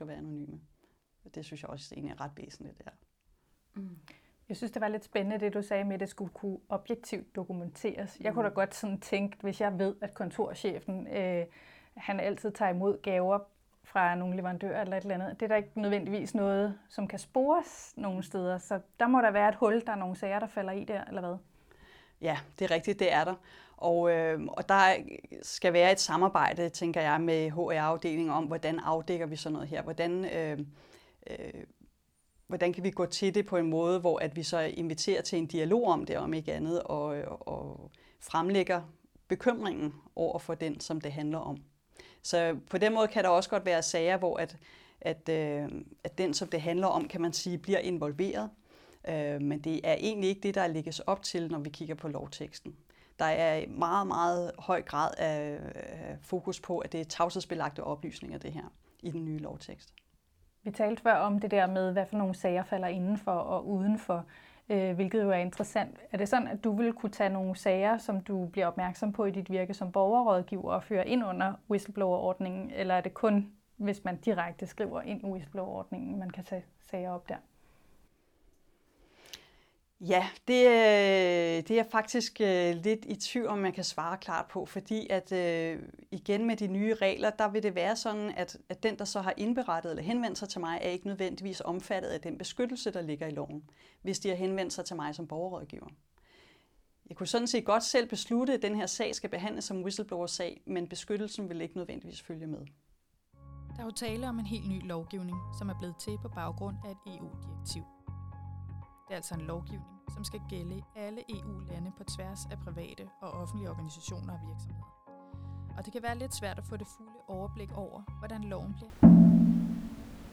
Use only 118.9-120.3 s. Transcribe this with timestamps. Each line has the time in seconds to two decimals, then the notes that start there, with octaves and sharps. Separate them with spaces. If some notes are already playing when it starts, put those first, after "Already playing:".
119.03 F3 A3 A#3 C#4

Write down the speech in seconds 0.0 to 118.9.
at være anonyme. Det synes jeg også egentlig er ret væsentligt. Der. Mm. Jeg synes, det var lidt spændende, det du sagde med, at det skulle kunne objektivt dokumenteres. Jeg kunne da mm. godt sådan tænke, hvis jeg ved, at kontorchefen øh, han altid tager imod gaver fra nogle leverandører eller et eller andet. Det er der ikke nødvendigvis noget, som kan spores nogle steder. Så der må der være et hul, der er nogle sager, der falder i der, eller hvad? Ja, det er rigtigt, det er der. Og, øh, og der skal være et samarbejde, tænker jeg, med HR-afdelingen om, hvordan afdækker vi sådan noget her. Hvordan, øh, øh, hvordan kan vi gå til det på en måde, hvor at vi så inviterer til en dialog om det, om ikke andet, og, og fremlægger bekymringen over for den, som det handler om. Så på den måde kan der også godt være sager, hvor at, at, øh, at den, som det handler om, kan man sige, bliver involveret. Øh, men det er egentlig ikke det, der lægges op til, når vi kigger på lovteksten. Der er meget, meget høj grad af fokus på, at det er tavshedsbelagte oplysninger, det her, i den nye lovtekst. Vi talte før om det der med, hvad for nogle sager falder indenfor og udenfor, øh, hvilket jo er interessant. Er det sådan, at du vil kunne tage nogle sager, som du bliver opmærksom på i dit virke som borgerrådgiver og føre ind under whistleblower-ordningen, eller er det kun, hvis man direkte skriver ind i whistleblower-ordningen, man kan tage sager op der? Ja, det, øh, det er jeg faktisk øh, lidt i tvivl om, man kan svare klart på, fordi at øh, igen med de nye regler, der vil det være sådan, at, at den, der så har indberettet eller henvendt sig til mig, er ikke nødvendigvis omfattet af den beskyttelse, der ligger i loven, hvis de har henvendt sig til mig som borgerrådgiver. Jeg kunne sådan set godt selv beslutte, at den her sag skal behandles som whistleblower-sag, men beskyttelsen vil ikke nødvendigvis følge med. Der er jo tale om en helt ny lovgivning, som er blevet til på baggrund af et EU-direktiv. Det er altså en lovgivning, som skal gælde i alle EU-lande på tværs af private og offentlige organisationer og virksomheder. Og det kan være lidt svært at få det fulde overblik over, hvordan loven bliver